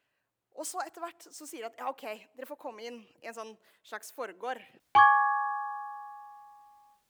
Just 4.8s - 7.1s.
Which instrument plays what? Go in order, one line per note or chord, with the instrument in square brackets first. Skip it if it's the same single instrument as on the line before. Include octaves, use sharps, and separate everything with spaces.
[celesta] G#5 C#6 D6 G#6